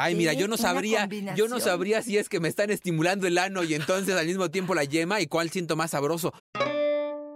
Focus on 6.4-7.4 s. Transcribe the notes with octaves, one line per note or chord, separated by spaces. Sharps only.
G#3
C#5
D4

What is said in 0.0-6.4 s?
Ay, mira, yo no sabría, yo no sabría si es que me están estimulando el ano y entonces al mismo tiempo la yema y cuál siento más sabroso.